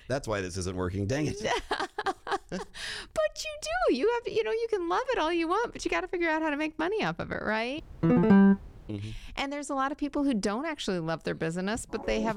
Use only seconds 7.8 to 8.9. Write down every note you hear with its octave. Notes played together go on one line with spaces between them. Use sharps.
E3
B3
F3
A3
G3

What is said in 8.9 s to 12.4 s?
Mm-hmm. And there's a lot of people who don't actually love their business, but they have